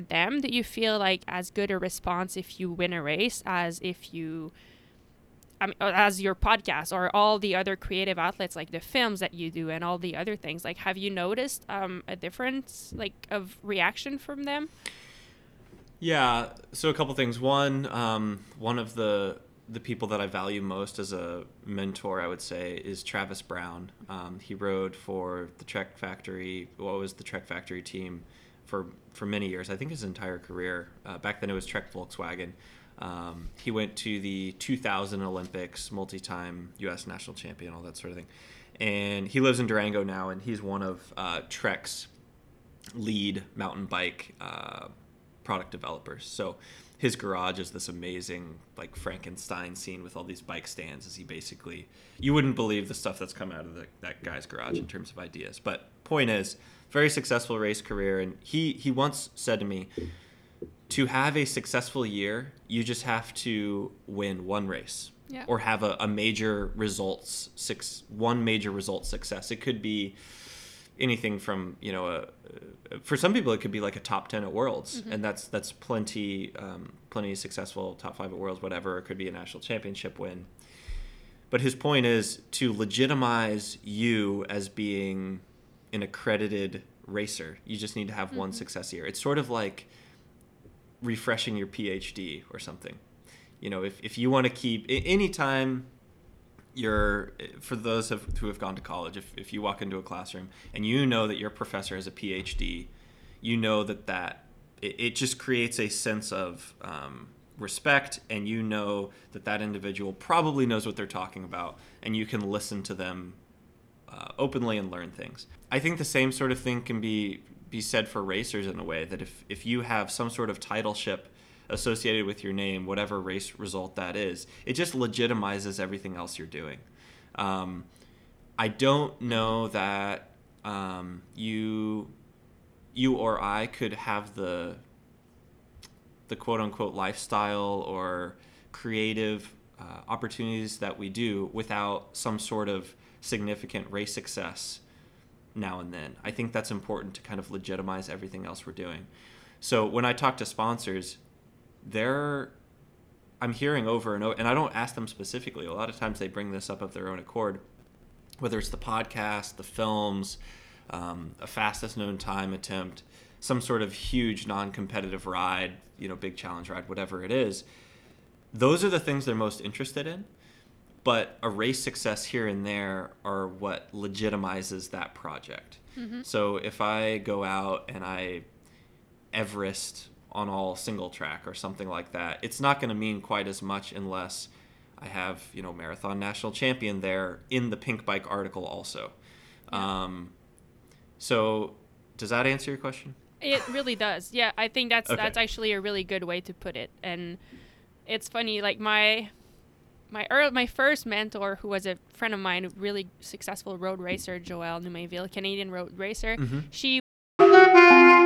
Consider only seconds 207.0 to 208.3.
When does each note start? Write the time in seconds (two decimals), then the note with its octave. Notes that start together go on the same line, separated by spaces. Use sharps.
207.39 F4 G4 F5
207.51 F#4
207.73 F4
207.90 C4